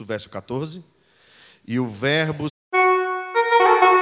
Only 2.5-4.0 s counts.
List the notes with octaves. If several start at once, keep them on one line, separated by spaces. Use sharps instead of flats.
F#4
A#4
A#4
F#4
A4
F#4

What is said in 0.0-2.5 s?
verso 14? E o Verbo